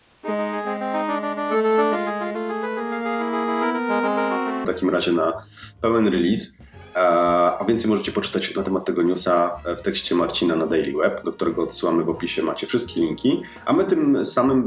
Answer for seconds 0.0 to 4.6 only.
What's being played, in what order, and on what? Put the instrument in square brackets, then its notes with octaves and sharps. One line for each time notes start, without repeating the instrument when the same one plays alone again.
[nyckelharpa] G#3 [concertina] D#4
[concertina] D#4
G#4
[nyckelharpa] G#3 [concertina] C4
[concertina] C4
D#4
D4
D4
D4
[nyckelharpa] A3 [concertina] A4
[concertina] A4
D4
[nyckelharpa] G#3 [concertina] F4
[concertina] G#4
F4
[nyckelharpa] A3 [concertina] F4
[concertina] G#4
B4
[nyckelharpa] A#3 [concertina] G#4
[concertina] F5
G#4
E4
G#4
E4
[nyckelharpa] B3 [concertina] A#4
[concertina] A#4
G#3
[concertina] G#3 [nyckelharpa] C4
[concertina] A#4
F#4
A3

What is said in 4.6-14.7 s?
takim razie na pełen release. A więcej możecie poczytać na temat tego newsa w tekście Marcina na Daily Web, do którego odsyłamy w opisie, macie wszystkie linki. A my tym samym